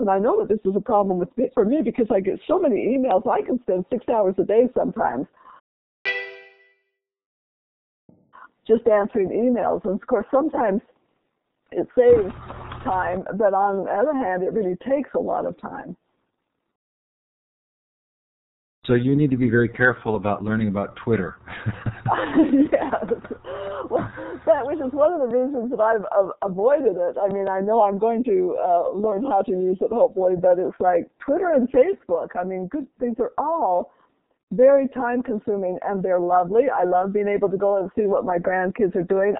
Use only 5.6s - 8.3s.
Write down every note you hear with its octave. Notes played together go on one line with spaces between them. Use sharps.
G4 B4 E5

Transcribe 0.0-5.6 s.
And I know that this is a problem with for me because I get so many emails. I can spend six hours a day sometimes